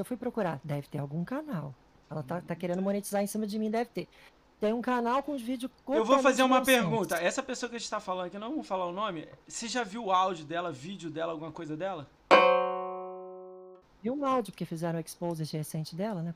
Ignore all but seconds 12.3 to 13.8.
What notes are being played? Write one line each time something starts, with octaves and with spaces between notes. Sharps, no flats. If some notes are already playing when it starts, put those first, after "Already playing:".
F#3 C5